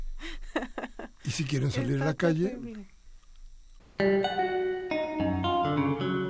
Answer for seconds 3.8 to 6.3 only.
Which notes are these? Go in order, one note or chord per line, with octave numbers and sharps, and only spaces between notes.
G3
F#5
F#4
D#4
F#2
F4
D3
C#3
F#3